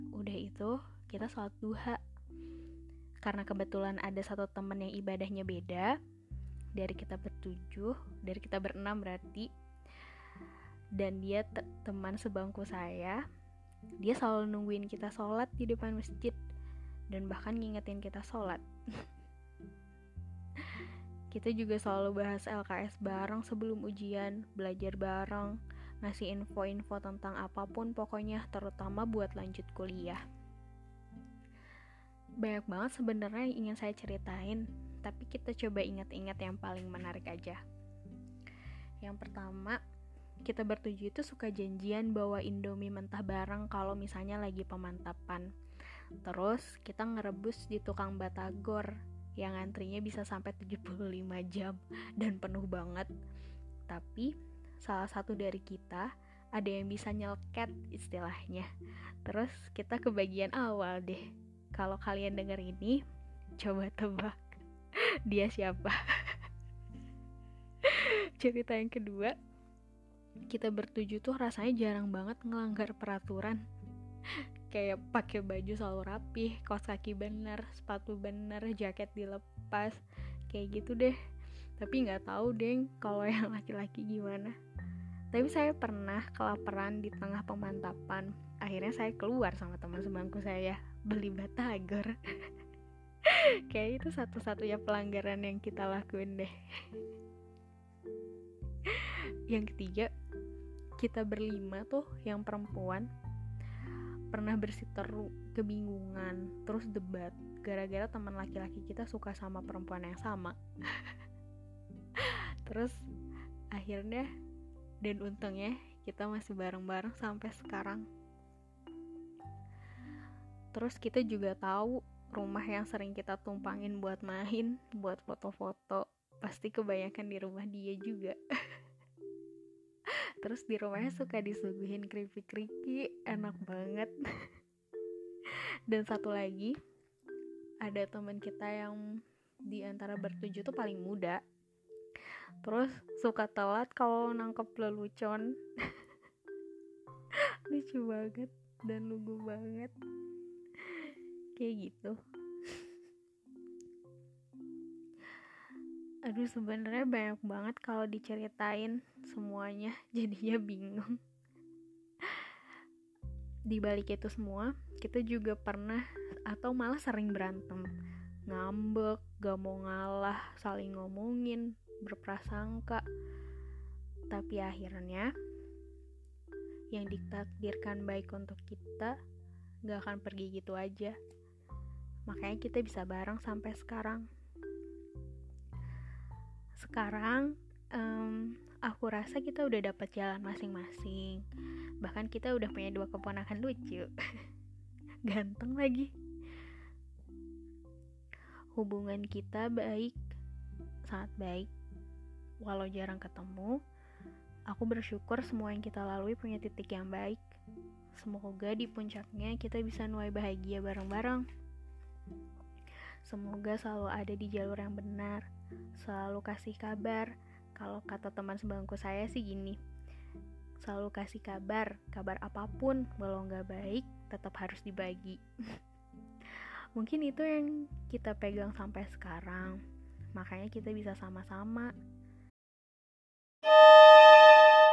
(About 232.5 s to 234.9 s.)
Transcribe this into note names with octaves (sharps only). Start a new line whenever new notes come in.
D#5 A5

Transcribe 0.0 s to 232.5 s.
Udah itu kita sholat duha. Karena kebetulan ada satu temen yang ibadahnya beda dari kita bertujuh dari kita berenam berarti. Dan dia te teman sebangku saya dia selalu nungguin kita sholat di depan masjid dan bahkan ngingetin kita sholat kita juga selalu bahas LKS bareng sebelum ujian belajar bareng ngasih info-info tentang apa pun pokoknya terutama buat lanjut kuliah banyak banget sebenarnya yang ingin saya ceritain tapi kita coba ingat-ingat yang paling menarik aja. Yang pertama, kita bertujuh itu suka janjian bawa Indomie mentah bareng kalau misalnya lagi pemantapan. Terus kita ngerebus di tukang batagor yang antrinya bisa sampai 75 jam dan penuh banget. Tapi salah satu dari kita ada yang bisa nyelket istilahnya. Terus kita ke bagian awal deh. Kalau kalian denger ini, coba tebak dia siapa cerita yang kedua kita bertujuh tuh rasanya jarang banget ngelanggar peraturan kayak pakai baju selalu rapi, kaos kaki bener, sepatu bener, jaket dilepas, kayak gitu deh. Tapi nggak tahu deh kalau yang laki-laki gimana. Tapi saya pernah kelaparan di tengah pemantapan. Akhirnya saya keluar sama teman sebangku saya beli batagor. kayak itu satu-satunya pelanggaran yang kita lakuin deh yang ketiga kita berlima tuh yang perempuan pernah bersiteru kebingungan terus debat gara-gara teman laki-laki kita suka sama perempuan yang sama terus akhirnya dan untungnya kita masih bareng-bareng sampai sekarang terus kita juga tahu rumah yang sering kita tumpangin buat main, buat foto-foto, pasti kebanyakan di rumah dia juga. Terus di rumahnya suka disuguhin keripik-keripik, enak banget. Dan satu lagi, ada teman kita yang di antara bertujuh tuh paling muda. Terus suka telat kalau nangkep lelucon. Lucu banget dan lugu banget kayak gitu aduh sebenarnya banyak banget kalau diceritain semuanya. Jadinya bingung. Di balik itu semua kita juga pernah atau malah sering berantem. Ngambek gak mau ngalah saling ngomongin berprasangka. Tapi akhirnya yang ditakdirkan baik untuk kita gak akan pergi gitu aja. Makanya kita bisa bareng sampai sekarang sekarang um, aku rasa kita udah dapat jalan masing-masing. Bahkan kita udah punya dua keponakan lucu. Ganteng lagi. Hubungan kita baik sangat baik. Walau jarang ketemu aku bersyukur semua yang kita lalui punya titik yang baik. Semoga di puncaknya kita bisa nuai bahagia bareng-bareng. Semoga selalu ada di jalur yang benar selalu kasih kabar. Kalau kata teman sebangku saya sih gini, selalu kasih kabar, kabar apa pun, walau nggak baik, tetap harus dibagi. Mungkin itu yang kita pegang sampai sekarang, makanya kita bisa sama-sama.